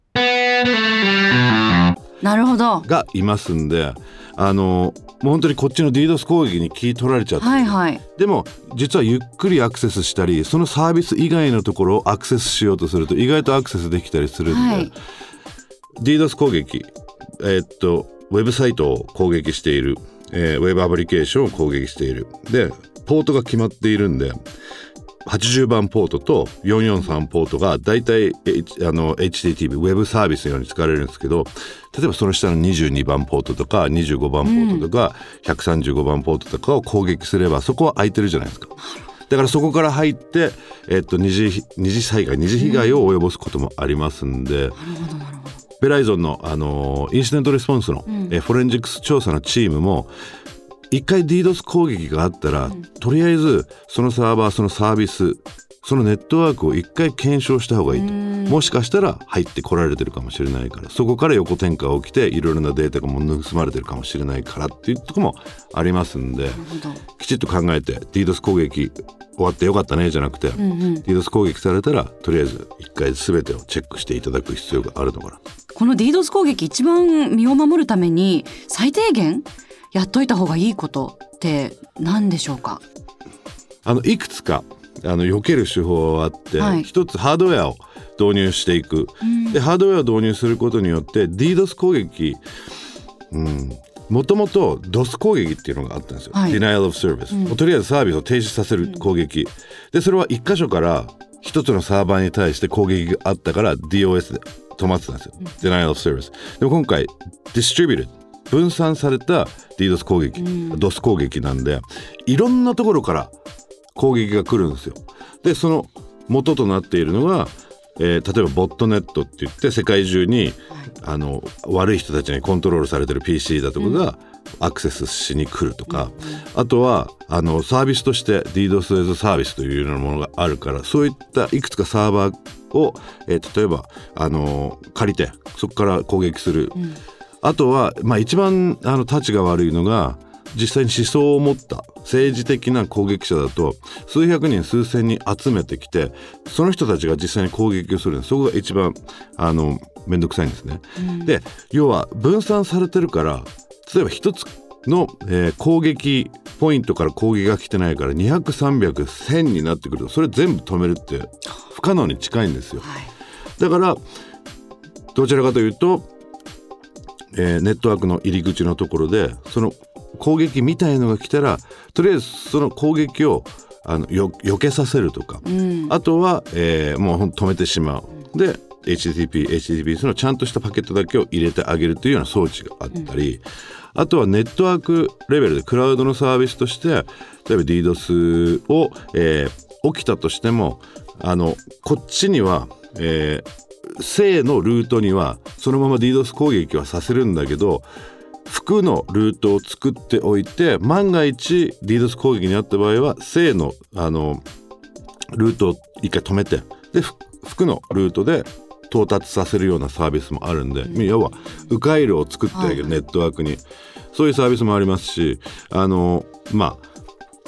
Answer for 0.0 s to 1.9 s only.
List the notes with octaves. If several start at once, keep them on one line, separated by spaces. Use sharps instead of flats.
B3
B3
A3
G3
B2
A2
F2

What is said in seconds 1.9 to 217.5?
なるほど。がいますんで あのもう本当にこっちの DDoS 攻撃に聞い取られちゃって、はいはい。でも実はゆっくりアクセスしたりそのサービス以外のところをアクセスしようとすると意外とアクセスできたりするんで、はい DDoS 攻撃、えーっとウェブサイトを攻撃している、えーウェブアプリケーションを攻撃しているでポートが決まっているんで 80番ポートと443ポートがだいたい H- あの HTTP ウェブサービスのように使われるんですけど 例えばその下の22番ポートとか25番ポートとか、135番ポートとかを攻撃すればそこは空いてるじゃないですか。だからそこから入って、えっと、二次二次災害二次被害を及ぼすこともありますんで、ベライゾンの、あのインシデントレスポンスの、えフォレンジックス調査のチームも 一回 DDoS 攻撃があったら、とりあえずそのサーバーそのサービス そのネットワークを一回検証した方がいいと。もしかしたら入ってこられてるかもしれないからそこから横転換が起きていろいろなデータがもう盗まれてるかもしれないからっていうとこもありますんで きちっと考えて DDoS 攻撃終わってよかったねじゃなくて、DDoS 攻撃されたらとりあえず一回全てをチェックしていただく必要があるのかな。とこの DDoS 攻撃一番身を守るために最低限 やっといた方がいいことって何でしょうか？あのいくつかあの避ける手法はあって、はい。一つハードウェアを導入していく、でハードウェアを導入することによって DDoS 攻撃 もともと DOS 攻撃っていうのがあったんですよ、はい。Denial of Service、もうとりあえずサービスを停止させる攻撃、でそれは一箇所から 一つのサーバーに対して攻撃があったから DOS で 止まってたんですよ、Denial of Service でも今回 Distributed 分散された DDoS 攻撃、DOS 攻撃なんで いろんなところから攻撃が来るんですよ。でその元となっているのが、えー例えばボットネットって言って世界中に、あの悪い人たちにコントロールされてる PC だとかが アクセスしに来るとか、あとはあのサービスとして DDoS as a サービスというようなものがあるからそういったいくつかサーバーを、えー例えばあの借りてそこから攻撃する。あとは、まあ、一番あの立ちが悪いのが実際に思想を持った政治的な攻撃者だと数百人数千人集めてきてその人たちが実際に攻撃をするそこが一番あの面倒くさいんですね。で要は分散されてるから例えば一つ の、えー攻撃ポイントから攻撃が来てないから2003001000になってくるとそれ全部止めるって 不可能に近いんですよ。だからどちらかというと、えーネットワークの入り口のところでその攻撃みたいのが来たらとりあえずその攻撃をあのよ避けさせるとか、あとは、えーもう止めてしまう。で HTTP、HTTPS のちゃんとしたパケットだけを入れてあげるというような装置があったり、あとはネットワークレベルでクラウドのサービスとして例えば DDoS を、えー起きたとしても あのこっちには、えー 正のルートにはそのまま DDoS 攻撃はさせるんだけど 複のルートを作っておいて万が一 DDoS 攻撃にあった場合は正のあの ルートを一回止めてでふ複のルートで到達させるようなサービスもあるんで、要は迂回路を作ってあげる、ネットワークに。そういうサービスもありますしあのまあ